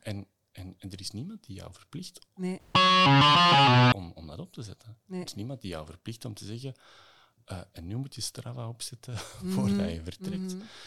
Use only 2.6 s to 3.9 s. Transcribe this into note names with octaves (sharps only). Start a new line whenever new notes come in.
F#3
C#3
D3
F3
C#3
B2